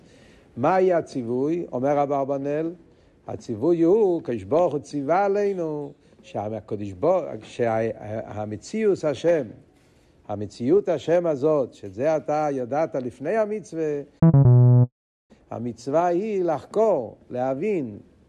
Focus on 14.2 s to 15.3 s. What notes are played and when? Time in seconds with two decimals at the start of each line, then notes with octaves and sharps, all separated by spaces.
14.22 E3
14.34 C#3
14.45 B2